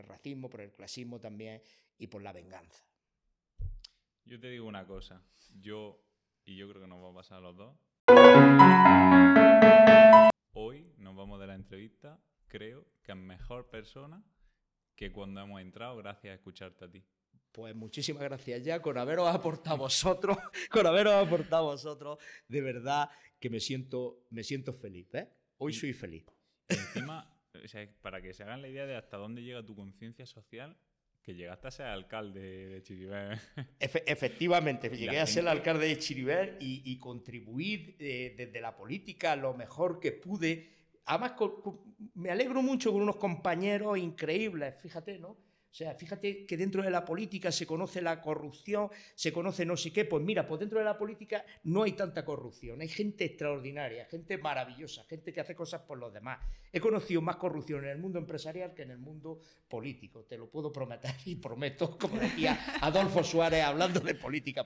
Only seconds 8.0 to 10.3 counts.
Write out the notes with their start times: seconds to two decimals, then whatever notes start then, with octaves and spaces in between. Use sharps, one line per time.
8.08 B3 B4
8.17 C#5
8.24 B4
8.34 C#3
8.59 F#3 B5
8.85 F#2
9.11 C#4
9.36 A3
9.62 A3
9.87 A3
10.13 B5